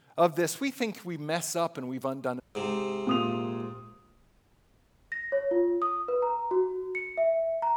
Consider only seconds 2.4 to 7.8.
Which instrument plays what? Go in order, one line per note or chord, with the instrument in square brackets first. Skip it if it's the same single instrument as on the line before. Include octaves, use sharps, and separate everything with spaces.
[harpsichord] G#2 C3
[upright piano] A#2 D#6 F7
[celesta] A#6
C#5
F4
D#6
B4
A#5
F#4
C#7
E5
A#5